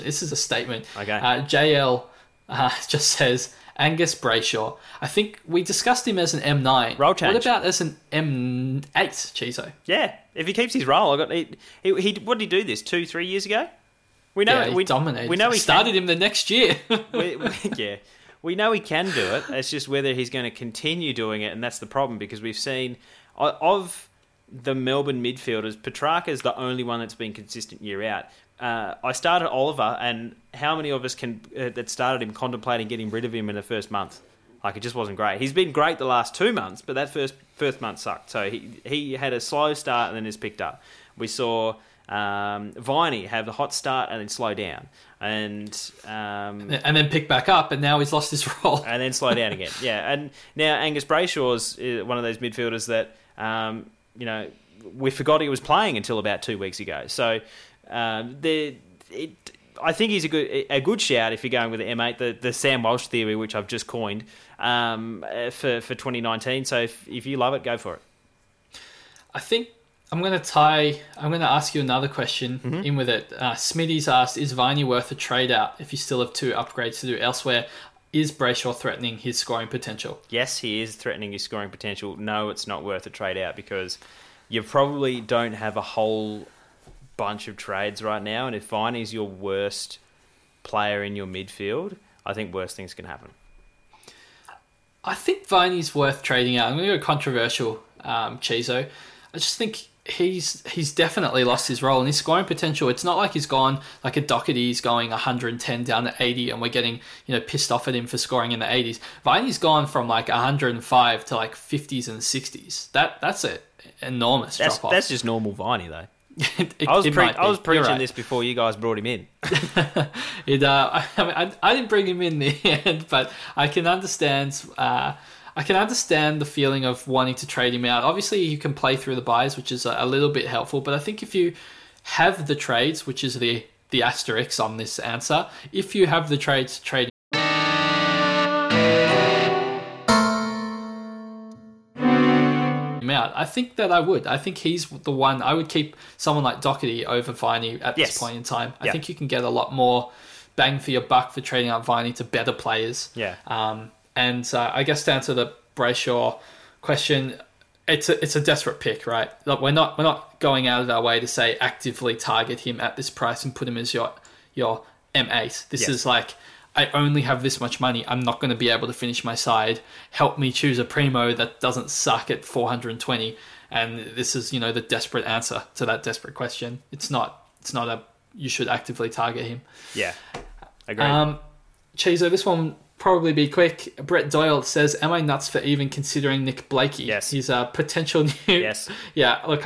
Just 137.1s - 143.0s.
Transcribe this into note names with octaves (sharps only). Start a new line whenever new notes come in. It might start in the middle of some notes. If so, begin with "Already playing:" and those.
D#3 D4 A4 D#5
A2 E3 A#3 B4 D#5
C3 D4 F#4 G4
A3 A4 A#4 C5 C6 C#6
D3 B3 C4 F#4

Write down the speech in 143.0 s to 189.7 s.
him out, I think that I would. I think he's the one. I would keep someone like Doherty over Viney at Yes. this point in time. I Yeah. think you can get a lot more bang for your buck for trading out Viney to better players. Yeah. Um, and uh, I guess down to answer the Brayshaw question, it's a it's a desperate pick, right? Like we're not we're not going out of our way to say actively target him at this price and put him as your your M8. This Yes. is like I only have this much money. I'm not going to be able to finish my side. Help me choose a primo that doesn't suck at 420. And this is you know the desperate answer to that desperate question. It's not it's not a you should actively target him. Yeah. Agreed. Um, Cheezo, this one probably be quick. Brett Doyle says, "Am I nuts for even considering Nick Blakey? Yes. he's a potential new. Yes. yeah. Look,